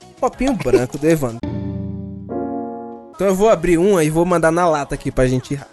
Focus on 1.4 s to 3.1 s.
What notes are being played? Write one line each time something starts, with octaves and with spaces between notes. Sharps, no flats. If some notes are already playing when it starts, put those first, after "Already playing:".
F2 A#2 D#3 G3 D4
A#3 C#4 F4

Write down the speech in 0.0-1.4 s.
copinho branco do Evandro.